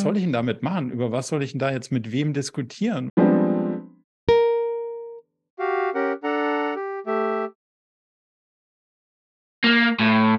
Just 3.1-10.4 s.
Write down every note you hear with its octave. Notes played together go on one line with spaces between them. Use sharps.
F3 G3 G#3 B3 C4 D4
A#4
F#4 G4 F5
C#4 G4 A#4 F#5
D4 A4 F#5 A#5
G4
A3 G4 E5
A#3
A2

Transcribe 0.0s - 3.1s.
soll ich denn damit machen? Über was soll ich denn da jetzt mit wem diskutieren?